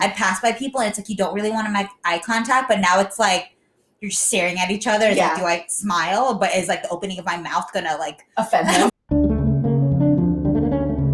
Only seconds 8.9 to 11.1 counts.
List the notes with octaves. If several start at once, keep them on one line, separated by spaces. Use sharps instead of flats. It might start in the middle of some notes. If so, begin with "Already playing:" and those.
D2 D4
G3
A3
C#3
A3
C#3 A#3
C#4
F2
D4
D2 F3
D3 G3
A3
A#3
D2 C#4
A3
C#3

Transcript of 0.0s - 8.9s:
I'd pass by people and it's like you don't really want to make eye contact, but now it's like you're staring at each other. Yeah. like, do I smile? But is like the opening of my mouth gonna like offend them.